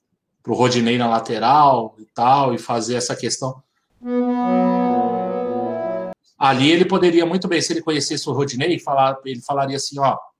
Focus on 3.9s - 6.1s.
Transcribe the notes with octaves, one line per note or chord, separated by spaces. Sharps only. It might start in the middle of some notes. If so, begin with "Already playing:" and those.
B3
B3
F#3
B3
A#2
F#3
B3
A#2
E4
F#3